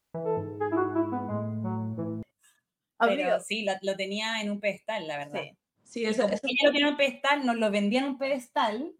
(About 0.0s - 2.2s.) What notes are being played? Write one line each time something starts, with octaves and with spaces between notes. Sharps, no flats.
E3
A4
G#2
G#4
E4
F#4
E4
B3
A2 G#3
F#3
A2 E3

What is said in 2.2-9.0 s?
Pero sí, lo, lo tenía en un pedestal, la verdad. sí. Sí, como ese- ella lo tenía en un pedestal, nos lo vendía en un pedestal.